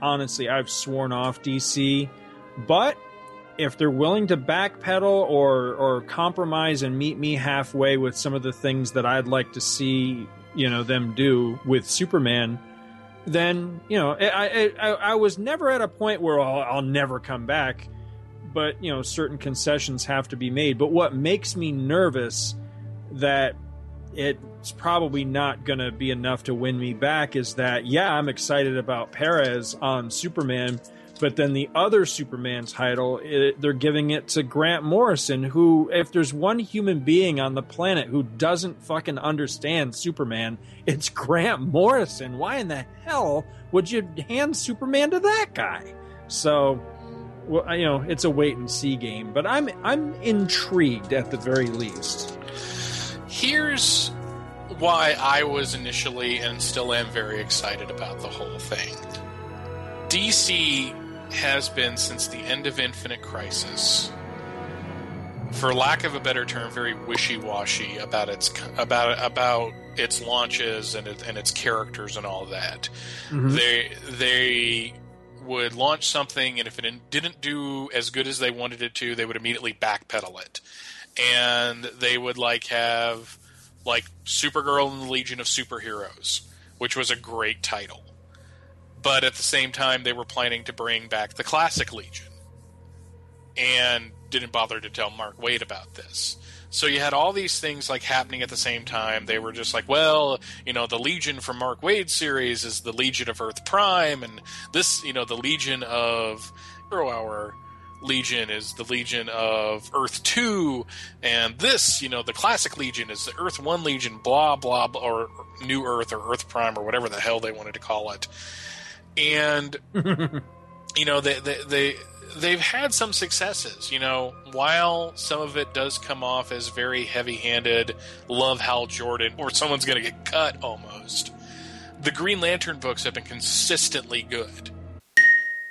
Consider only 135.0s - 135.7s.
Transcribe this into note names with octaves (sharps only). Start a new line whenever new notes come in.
A#6